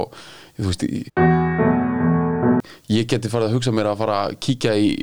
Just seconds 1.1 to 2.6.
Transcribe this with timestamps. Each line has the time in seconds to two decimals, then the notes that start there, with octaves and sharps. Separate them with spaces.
1.17 E2 F#4
1.58 B2 F#3 A3
2.00 E2
2.42 B2 F#3 A3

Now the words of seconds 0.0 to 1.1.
og veist,